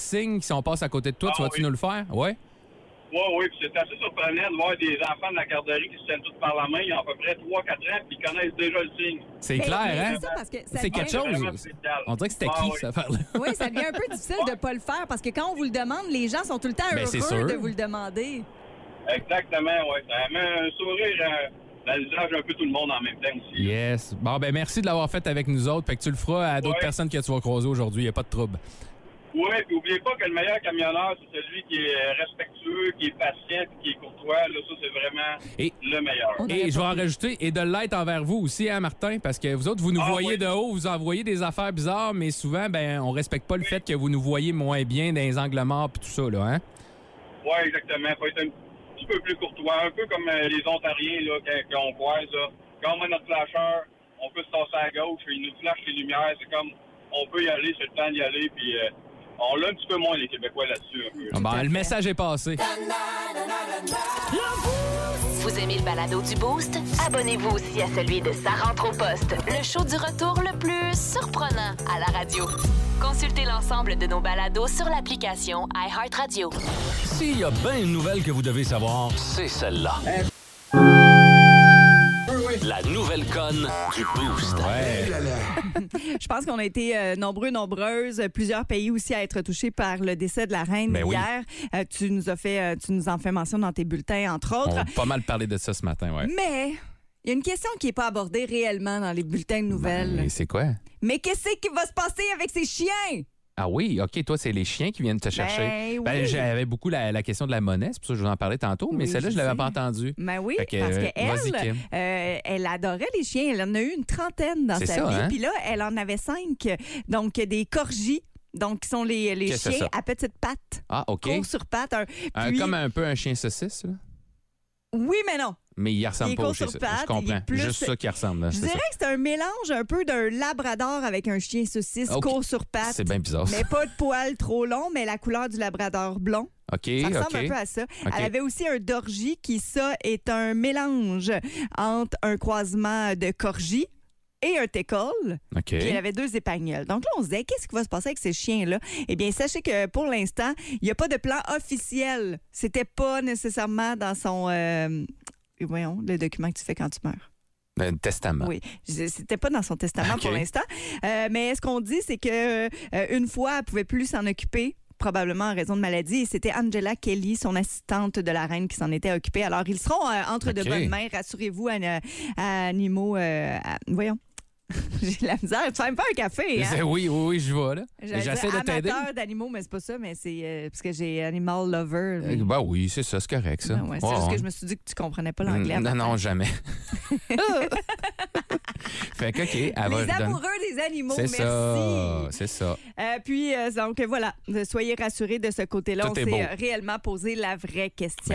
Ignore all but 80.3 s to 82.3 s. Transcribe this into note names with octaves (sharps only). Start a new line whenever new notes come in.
C#3 F3 G5